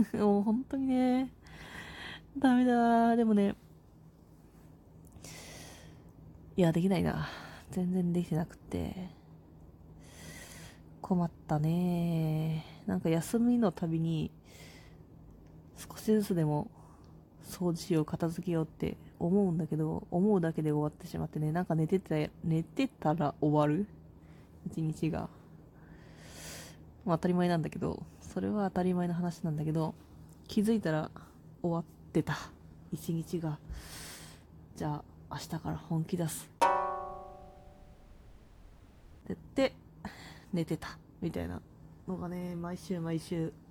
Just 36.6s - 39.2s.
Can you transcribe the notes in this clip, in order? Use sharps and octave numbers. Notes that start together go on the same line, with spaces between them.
F#3 G3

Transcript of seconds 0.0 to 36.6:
もう本当にね。ダメだ。でもね。いや、できないな。全然できてなくて。困ったね。なんか休みのたびに、少しずつでも掃除を片付けようって思うんだけど、思うだけで終わってしまってね、なんか寝てた、寝てたら終わる？一日が。まあ当たり前なんだけど、それは当たり前の話なんだけど、気づいたら終わってた。一日が。じゃあ、明日から本気出す。